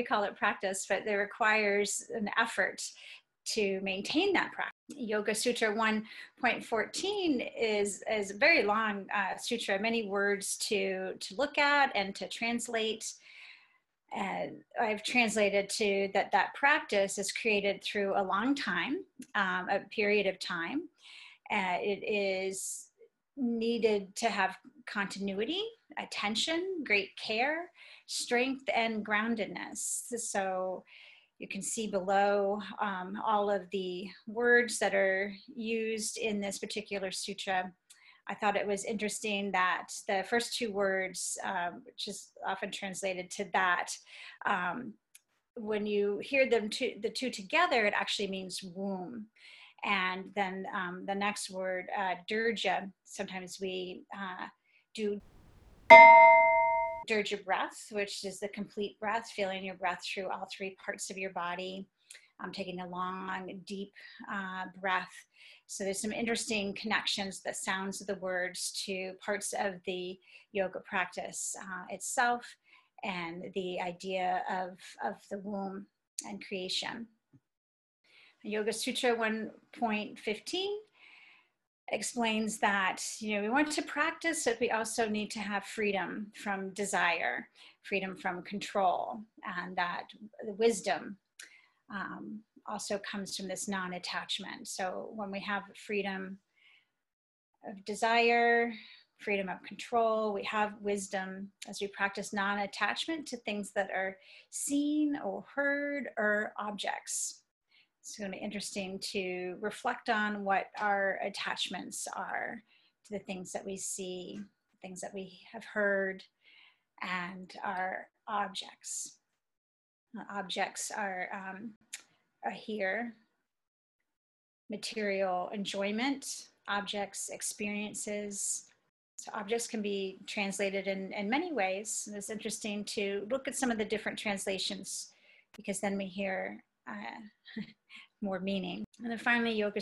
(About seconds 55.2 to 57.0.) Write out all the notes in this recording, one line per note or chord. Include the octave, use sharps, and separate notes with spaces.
E5 A#5 C7